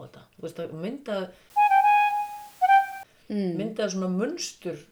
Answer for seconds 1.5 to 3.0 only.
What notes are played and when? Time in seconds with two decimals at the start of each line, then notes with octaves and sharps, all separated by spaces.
1.56 G#5
1.70 G5
1.83 G#5
2.62 F#5
2.68 G5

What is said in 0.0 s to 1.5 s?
þetta. Þú veist, það myndað,